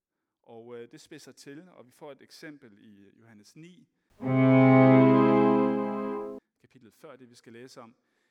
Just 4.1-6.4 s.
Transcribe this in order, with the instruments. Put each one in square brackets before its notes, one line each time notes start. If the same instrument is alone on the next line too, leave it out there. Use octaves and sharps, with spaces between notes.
[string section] C3 [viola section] G#3 C4 E4 G#4 C5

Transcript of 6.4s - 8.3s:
kapitlet før det, vi skal læse om,